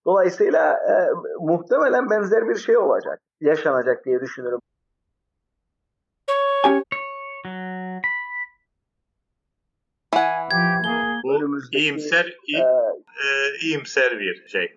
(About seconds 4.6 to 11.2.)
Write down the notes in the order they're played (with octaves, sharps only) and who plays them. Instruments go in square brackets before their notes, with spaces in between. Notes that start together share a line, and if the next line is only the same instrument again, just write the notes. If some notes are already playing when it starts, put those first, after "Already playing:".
[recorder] C#5
[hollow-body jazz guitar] C#4 G4 G#5
[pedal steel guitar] C#5
F#3
B5
[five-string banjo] E3 F#5 [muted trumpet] G#5
[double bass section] F3 [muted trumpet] G4 [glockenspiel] G#6
[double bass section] A#3 [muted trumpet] G#4 [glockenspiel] G7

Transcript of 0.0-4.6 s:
Dolayısıyla e, muhtemelen benzer bir şey olacak. Yaşanacak diye düşünüyorum.